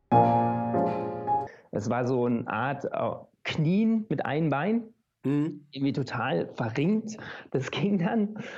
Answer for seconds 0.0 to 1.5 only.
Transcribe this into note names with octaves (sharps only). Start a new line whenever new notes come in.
A#2 F3 A#3 G#5
F3 G#3 C#4
G#5